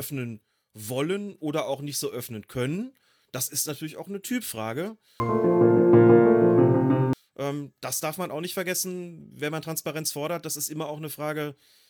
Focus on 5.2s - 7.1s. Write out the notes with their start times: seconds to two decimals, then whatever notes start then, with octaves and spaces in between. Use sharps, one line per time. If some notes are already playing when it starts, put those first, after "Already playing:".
Already playing: A#2 C6
5.29 A3
5.44 F3
5.61 A#2
5.76 F3
5.93 A#2
6.09 A#2
6.25 A3
6.42 F3
6.58 C3
6.74 C3
6.90 C3